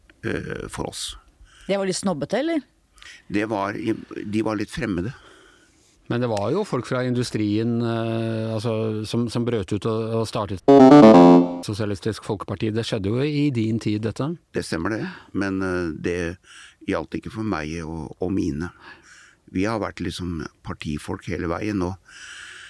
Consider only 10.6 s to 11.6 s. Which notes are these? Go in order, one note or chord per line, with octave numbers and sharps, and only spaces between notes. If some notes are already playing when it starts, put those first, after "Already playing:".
C#3
C3
D3
A2
F2